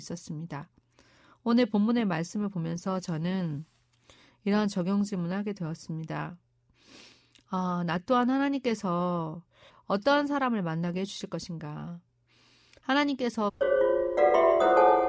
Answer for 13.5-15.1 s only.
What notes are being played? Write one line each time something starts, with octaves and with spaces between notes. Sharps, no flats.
F#4 G#4 C5 C#5
F4
F#4 A4 B4 D5 F5 F#5
F4 G4 E5 B5 C6
E4 G#4 A#4 C5 F#5 D#6
A4 C#5 F#5 G#5 A5